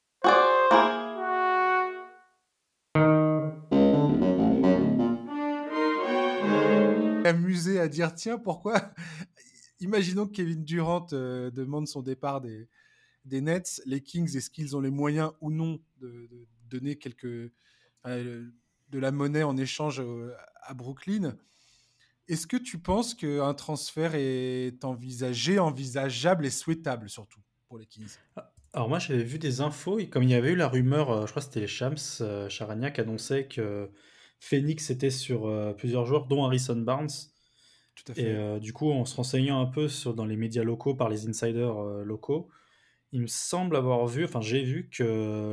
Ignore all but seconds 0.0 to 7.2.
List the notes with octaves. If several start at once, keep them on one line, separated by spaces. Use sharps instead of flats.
F#4 G#4 C5 D5
A#3 E4 G#4
F#4
D#3
C#2
D3
D#1
F#2
A1
C2
F#2
D1
A#2
D4
D#4 A#4 C6
A#3 B3 F#4 C#5 G5
D3 D#3 G#3 C5 C#5
A3 D#4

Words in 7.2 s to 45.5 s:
amusé à dire, tiens, pourquoi... Imaginons que Kevin Durant euh, demande son départ des, des Nets, les Kings, est-ce qu'ils ont les moyens ou non de, donner quelques, euh, de la monnaie en échange euh, à Brooklyn. Est-ce que tu penses qu'un transfert est envisagé, envisageable et souhaitable surtout pour les Kings? Alors moi j'avais vu des infos, et comme il y avait eu la rumeur, euh, je crois que c'était les Shams, Charagnac annonçait que Phoenix était sur plusieurs joueurs, dont Harrison Barnes. Tout à fait. Et du coup, en se renseignant un peu sur, dans les médias locaux par les insiders locaux, il me semble avoir vu, enfin j'ai vu que